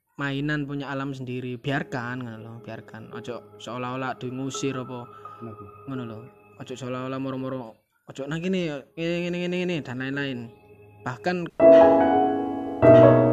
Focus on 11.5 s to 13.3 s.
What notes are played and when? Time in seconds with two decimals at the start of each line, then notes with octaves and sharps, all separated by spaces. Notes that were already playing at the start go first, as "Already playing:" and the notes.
11.60 A#3 C#4 E4 B4 E5
11.81 G#5
12.00 F#5
12.82 B2 A#3 D#4 A#4 E5
13.03 C#5